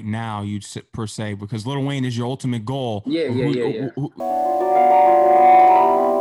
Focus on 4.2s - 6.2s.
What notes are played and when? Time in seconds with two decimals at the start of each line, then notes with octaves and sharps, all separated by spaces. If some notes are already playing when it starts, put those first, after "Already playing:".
Already playing: B3 E4 B4 C#5
4.29 D4
4.45 F4
4.60 F#3 D5
4.75 B3 F5
4.90 D4 A#5
5.06 F4
5.21 F#3
5.36 B3
5.52 E4
5.59 B5
5.67 G3 A#5
5.75 B5
5.82 G3
5.97 C4